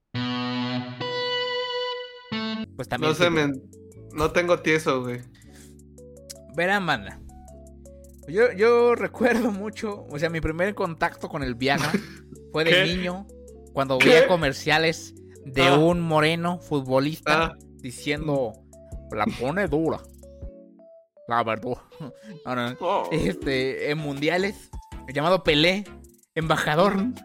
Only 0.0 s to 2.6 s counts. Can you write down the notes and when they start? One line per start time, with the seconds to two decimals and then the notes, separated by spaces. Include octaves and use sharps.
0.15 B2
1.01 B4
2.32 A3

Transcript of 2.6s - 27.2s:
Pues también. No men. No tengo tieso, güey. Verán, banda. Yo, yo recuerdo mucho, o sea, mi primer contacto con el Viagra fue de ¿Qué? niño, cuando ¿Qué? veía comerciales de Ah. un moreno futbolista Ah. diciendo, la pone dura. La verdad. No, no, Oh. Este, en mundiales, llamado Pelé, embajador